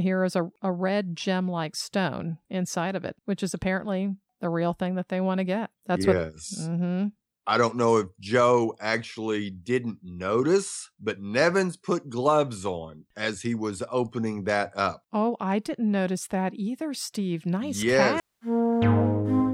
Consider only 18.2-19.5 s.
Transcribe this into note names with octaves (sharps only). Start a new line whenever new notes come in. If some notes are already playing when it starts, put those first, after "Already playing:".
A#3
G#2
C4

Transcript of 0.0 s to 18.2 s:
here is a, a red gem like stone inside of it, which is apparently the real thing that they want to get. That's yes. what. hmm I don't know if Joe actually didn't notice, but Nevins put gloves on as he was opening that up. Oh, I didn't notice that either, Steve. Nice Yes.